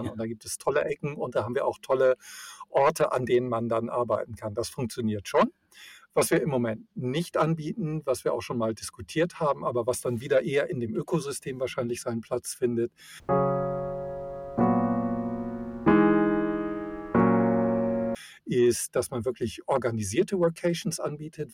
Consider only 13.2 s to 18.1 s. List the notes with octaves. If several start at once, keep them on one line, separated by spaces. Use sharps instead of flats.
C#3 F#3 C#4 G#4
A#2 F#3 B3 F#4
E3 G#3 D#4
A#2 F#3 A#3 C#4